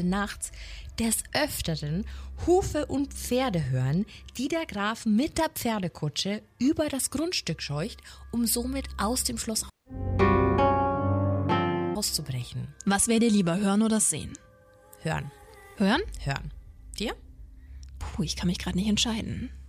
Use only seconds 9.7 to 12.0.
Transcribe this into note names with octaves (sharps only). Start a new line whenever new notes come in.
F#1 B1 C4
G3 F4 F#4
C#4
G2 D3
F3 C4